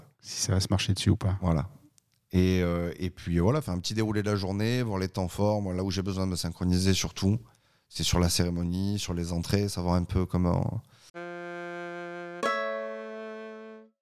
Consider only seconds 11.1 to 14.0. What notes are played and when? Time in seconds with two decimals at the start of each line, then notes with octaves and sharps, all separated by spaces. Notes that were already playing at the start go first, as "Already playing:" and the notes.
11.16 F3
12.43 A3 C#5 E5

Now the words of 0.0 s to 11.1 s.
Si ça va se marcher dessus ou pas voilà. Et, euh, et puis voilà, faire un petit déroulé de la journée, voir les temps forts, moi, là où j'ai besoin de me synchroniser surtout, c'est sur la cérémonie, sur les entrées, savoir un peu comment,